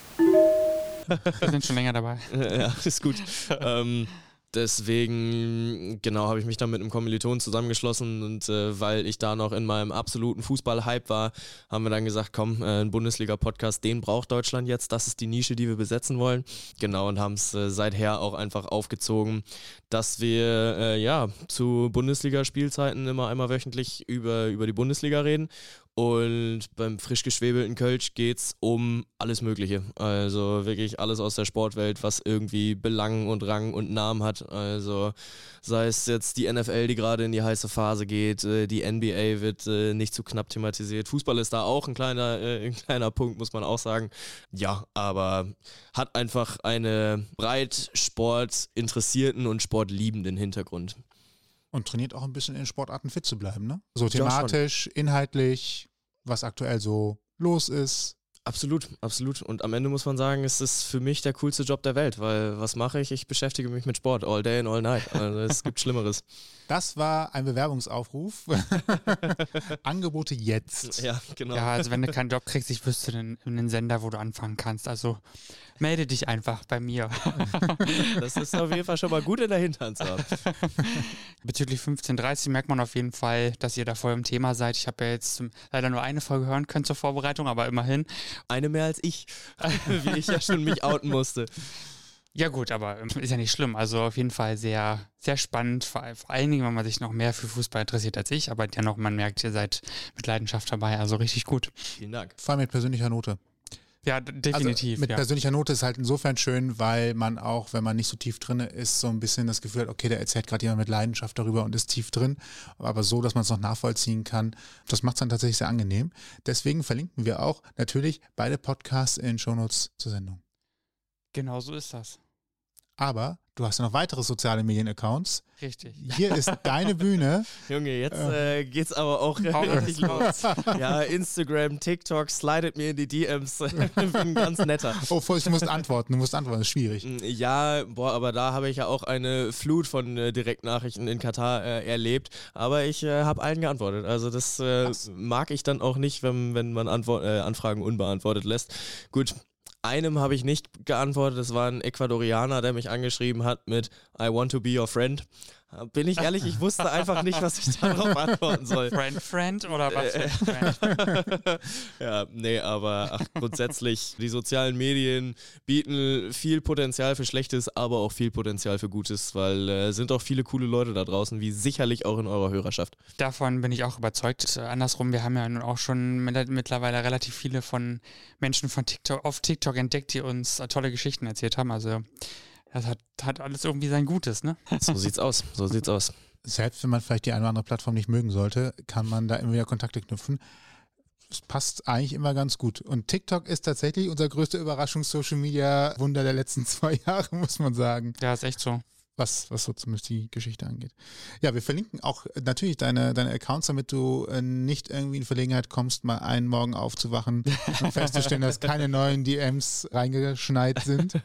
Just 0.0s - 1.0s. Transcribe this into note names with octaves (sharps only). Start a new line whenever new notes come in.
E4
F#4
D#5